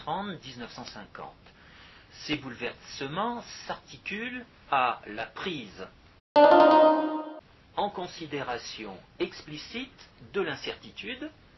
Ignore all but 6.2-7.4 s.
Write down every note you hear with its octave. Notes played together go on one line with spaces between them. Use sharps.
D4
D#4
F4
D#4
D#4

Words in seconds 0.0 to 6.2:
Euh, Ces bouleversements s'articulent à la prise